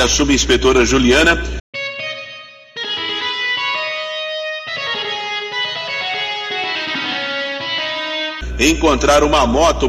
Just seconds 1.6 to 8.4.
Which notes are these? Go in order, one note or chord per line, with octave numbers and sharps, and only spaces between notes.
C#5
D#5
A#4
G#4
E4
G#4
B4
C#5
D#5
E5
C#5
A#4
G#4
G#4
B4
D#5
E5
C#5
F#4
G#4
F#4
E4
D#4
D#4
C#4
B3
C#4
E4
D#4